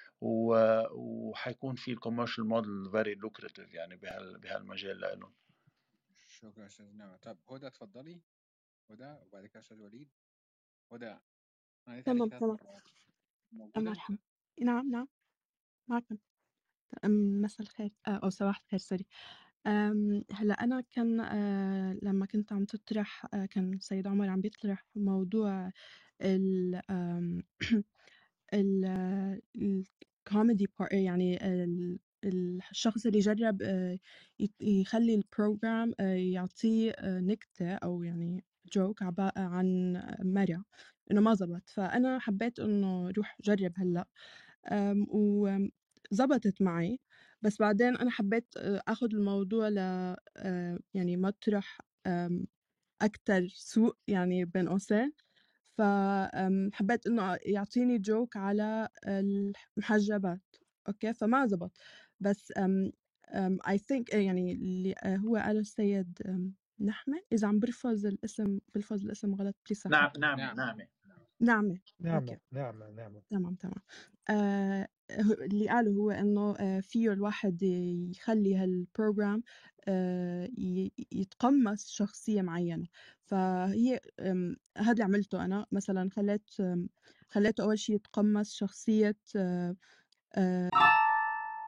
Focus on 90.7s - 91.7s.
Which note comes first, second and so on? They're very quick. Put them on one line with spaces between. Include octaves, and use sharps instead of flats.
A#5 E6 D6 A5